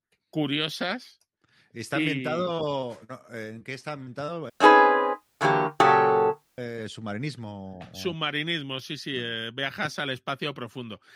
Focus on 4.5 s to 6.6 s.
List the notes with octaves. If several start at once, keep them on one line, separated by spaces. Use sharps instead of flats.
C4 C#4 D#4 G#4 B4
D3 E3 F#3 A#3 G4
A#2 C#3 F#3 G4 A4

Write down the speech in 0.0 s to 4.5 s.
curiosas Está ambientado. ¿En qué está ambientado?